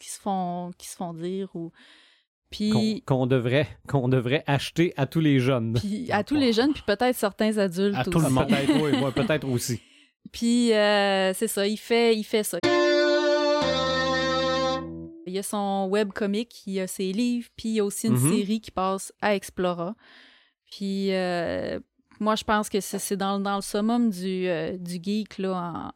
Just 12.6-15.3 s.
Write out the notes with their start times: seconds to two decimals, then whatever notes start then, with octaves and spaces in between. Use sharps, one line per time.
12.64 D4 F4
13.62 E2 C4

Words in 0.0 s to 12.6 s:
qu'ils se font, qu'ils se font dire ou Qu'on puis qu'on devrait, qu'on devrait acheter à tous les jeunes. puis à tous les jeunes puis peut-être certains adultes À aussi. tout le monde. Peut-être, oui, ouais, peut-être aussi. Puis euh, c'est ça, il fait il fait ça.